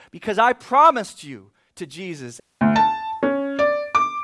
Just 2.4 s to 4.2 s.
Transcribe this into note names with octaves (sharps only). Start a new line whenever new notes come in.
D2
A5
C#4
D5
D6